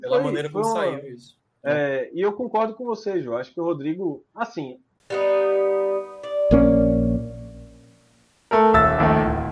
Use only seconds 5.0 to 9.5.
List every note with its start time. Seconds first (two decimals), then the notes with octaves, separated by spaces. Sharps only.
5.10 G3 B3 D#4
6.23 D5
6.51 A#1 A#3 C#4
8.51 A3 A4 A#4
8.73 D#1 E5 E6 A6
8.98 A#1 D#2 D#3 A3
9.24 D1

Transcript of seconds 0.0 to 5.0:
Pela foi- maneira foi como uma- saiu isso. É, e eu concordo com você, João. Acho que o Rodrigo, assim,